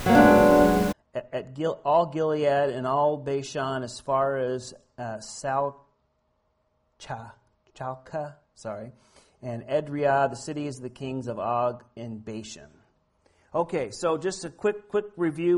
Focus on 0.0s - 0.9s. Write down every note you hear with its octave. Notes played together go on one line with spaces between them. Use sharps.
F#3 G#3 A#3 B3 D4